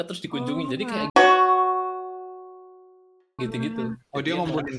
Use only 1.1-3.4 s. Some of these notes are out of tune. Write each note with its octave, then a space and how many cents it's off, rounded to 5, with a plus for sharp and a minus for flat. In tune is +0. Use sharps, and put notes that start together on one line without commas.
F#4 +0 C#5 +20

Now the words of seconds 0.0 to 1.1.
terus dikunjungin jadi kayak